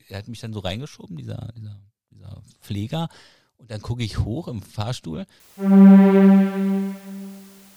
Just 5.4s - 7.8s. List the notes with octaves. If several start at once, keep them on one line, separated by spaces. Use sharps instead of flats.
G3